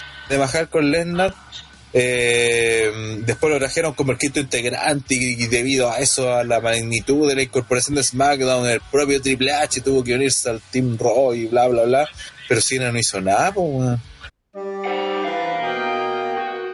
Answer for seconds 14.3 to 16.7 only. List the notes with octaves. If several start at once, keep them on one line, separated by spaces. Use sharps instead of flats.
G3 D5
C5 F#5
E3 D4 A#4 B4 F5
B2 D#5 G5
F#4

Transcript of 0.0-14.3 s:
de Mahal con Lesnar. Eh, después lo trajeron como el quinto integrante y, debido a eso, a la magnitud de la incorporación de SmackDown, el propio Triple H tuvo que unirse al Team Raw y bla, bla, bla. Pero Cena no hizo nada, pues, weón.